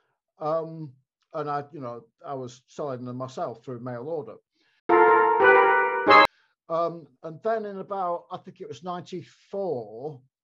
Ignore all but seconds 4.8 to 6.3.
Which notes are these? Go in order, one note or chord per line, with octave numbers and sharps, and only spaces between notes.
F4 A4 A#4
A#4
G4 B4
A#4
D#4 G#4 C#5 C6 E6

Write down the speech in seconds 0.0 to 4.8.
Um, and I, you know, I was selling them myself through mail order.